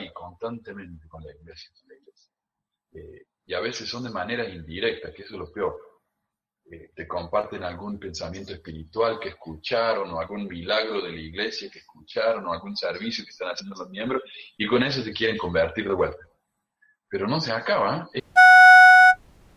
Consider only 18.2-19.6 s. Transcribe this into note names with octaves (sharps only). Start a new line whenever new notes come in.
F#5